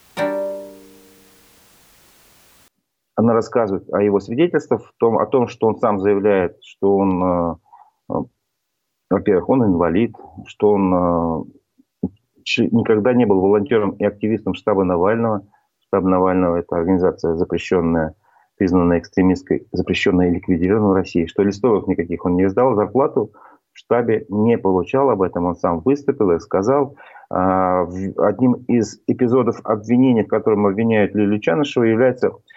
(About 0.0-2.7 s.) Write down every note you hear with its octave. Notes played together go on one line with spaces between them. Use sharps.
G3 D4 F#4 A#4